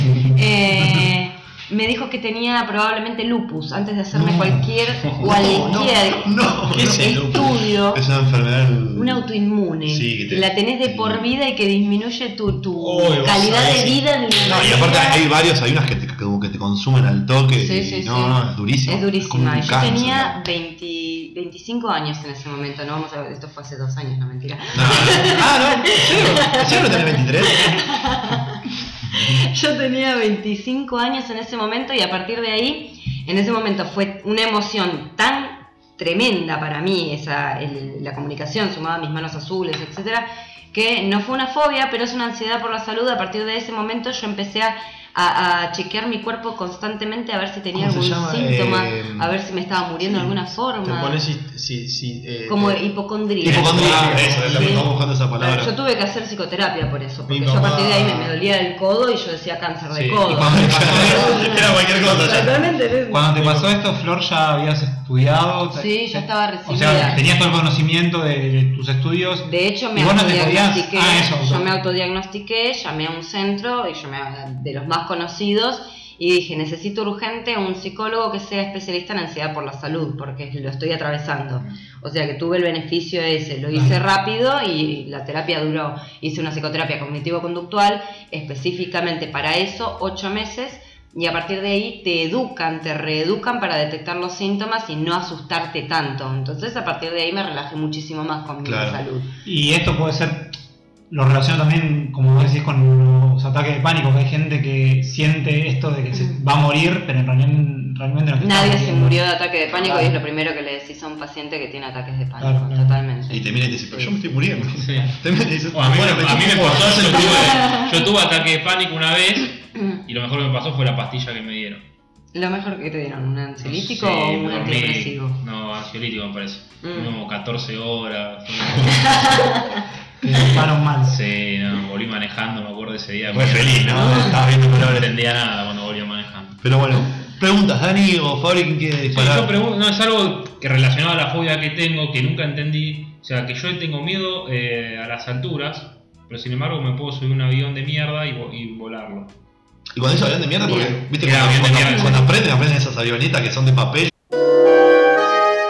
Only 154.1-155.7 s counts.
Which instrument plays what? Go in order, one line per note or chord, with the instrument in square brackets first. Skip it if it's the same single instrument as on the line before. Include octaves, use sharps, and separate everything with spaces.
[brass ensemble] D3 D#4 F4 [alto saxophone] B4
[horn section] G#3 C#5 G5
[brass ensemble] G#4 [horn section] D#5